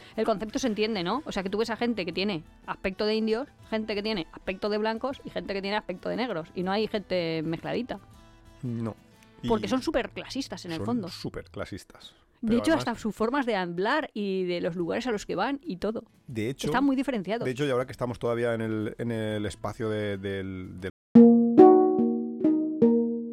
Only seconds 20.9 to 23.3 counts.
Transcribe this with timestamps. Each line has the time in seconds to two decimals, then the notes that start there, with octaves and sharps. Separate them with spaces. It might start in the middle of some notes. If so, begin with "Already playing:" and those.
21.15 A#3
21.58 D#4 F#4
21.99 A#3
22.40 D#4 F#4
22.82 A#3 A#4